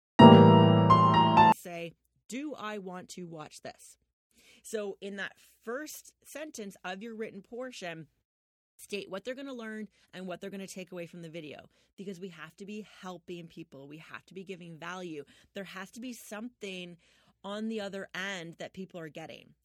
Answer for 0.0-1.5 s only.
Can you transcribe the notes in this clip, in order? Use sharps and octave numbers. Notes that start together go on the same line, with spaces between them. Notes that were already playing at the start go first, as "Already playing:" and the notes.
A2 E3 G3 A#3 A#5
C6
A#5
A5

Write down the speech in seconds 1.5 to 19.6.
say, Do I want to watch this? So, in that first sentence of your written portion, state what they're going to learn and what they're going to take away from the video because we have to be helping people. We have to be giving value. There has to be something on the other end that people are getting.